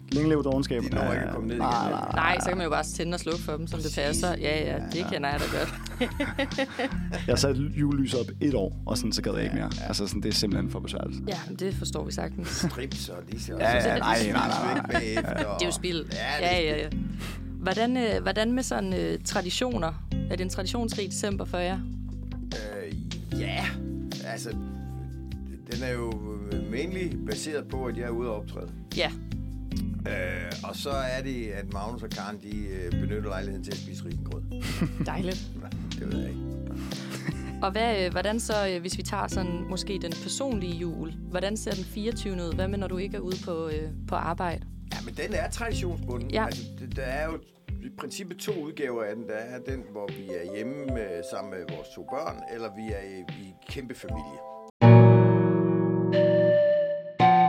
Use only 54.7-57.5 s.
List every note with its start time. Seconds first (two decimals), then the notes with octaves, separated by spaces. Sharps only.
54.81 A#2 E3 F#3
56.13 D5
57.20 F3 F#5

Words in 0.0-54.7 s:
Længe leve dogenskab. De når ikke at komme ned nej, igen. nej, Nej, så kan man jo bare tænde og slukke for dem, som det passer. Ja, ja, det kender jeg da godt. Jeg har sat julelys op et år, og sådan, så gad jeg ikke mere. Altså, sådan, det er simpelthen for besværligt. Ja, men det forstår vi sagtens. Strips og lige så. Ja, ja, nej, nej, nej, nej. Det er jo spild. Ja, ja, ja, ja. Hvordan, øh, hvordan med sådan øh, traditioner? Er det en traditionsrig december for jer? Øh, ja, altså, den er jo mainly baseret på, at jeg er ude og optræde. Ja. Øh, og så er det, at Magnus og Karen, de øh, benytter lejligheden til at spise risengrød. Dejligt. Det ved jeg ikke. Og hvad, øh, hvordan så, øh, hvis vi tager sådan måske den personlige jul, hvordan ser den 24. ud? Hvad med, når du ikke er ude på, øh, på arbejde? Ja, men den er traditionsbunden. Ja. Altså, det, der er jo i princippet to udgaver af den. Der er den, hvor vi er hjemme med, sammen med vores to børn, eller vi er i, i kæmpe familie.